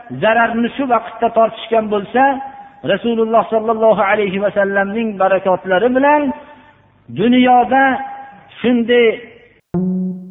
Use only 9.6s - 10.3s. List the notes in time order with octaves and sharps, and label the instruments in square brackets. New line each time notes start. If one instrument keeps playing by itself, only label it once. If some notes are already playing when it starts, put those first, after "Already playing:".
[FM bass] F3
F#3